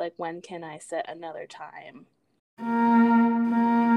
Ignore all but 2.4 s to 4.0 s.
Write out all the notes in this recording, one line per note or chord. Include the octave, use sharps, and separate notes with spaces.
A#3
A#3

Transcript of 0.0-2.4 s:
Like, when can I set another time